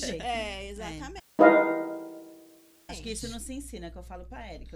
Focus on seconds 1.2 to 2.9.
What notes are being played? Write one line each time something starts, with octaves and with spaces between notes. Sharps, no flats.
D#4 E4 G4 B4 D#5 F5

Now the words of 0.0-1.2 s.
jeito. É, exatamente.